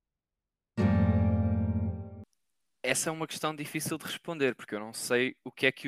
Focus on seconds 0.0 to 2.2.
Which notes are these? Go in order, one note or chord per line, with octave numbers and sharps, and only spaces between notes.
F2 G#2 D#3 G3 A3 A#3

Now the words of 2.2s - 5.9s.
Essa é uma questão difícil de responder, porque eu não sei o que é que